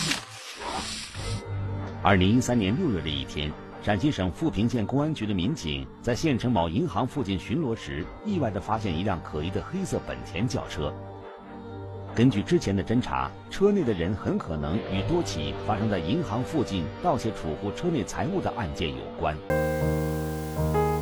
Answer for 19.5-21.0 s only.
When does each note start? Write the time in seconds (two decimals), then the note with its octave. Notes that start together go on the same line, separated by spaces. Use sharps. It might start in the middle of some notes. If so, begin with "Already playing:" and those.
Already playing: D#2 D#3 C5
19.81 D#2 D#3
20.56 D#2 D#3
20.74 G#4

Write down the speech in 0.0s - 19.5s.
二零一三年六月的一天。陕西省富平县公安局的民警在县城某银行附近巡逻时，意外地发现一辆可疑的黑色本田轿车。根据之前的侦查，车内的人很可能与多起发生在银行附近盗窃储户车内财物的案件有关。